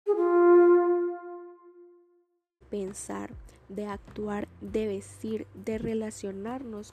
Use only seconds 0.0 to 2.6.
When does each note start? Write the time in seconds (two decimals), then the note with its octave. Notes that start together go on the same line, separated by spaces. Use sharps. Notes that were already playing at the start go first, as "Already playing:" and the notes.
0.07 G#4
0.16 F4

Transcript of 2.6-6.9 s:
pensar, de actuar, de vestir, de relacionarnos